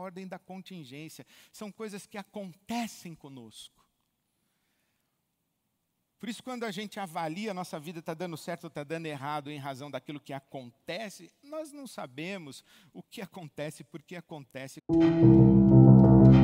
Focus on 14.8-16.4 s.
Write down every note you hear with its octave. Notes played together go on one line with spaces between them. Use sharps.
E3
E3
C2
C2
E3
C3
C2
C2
C3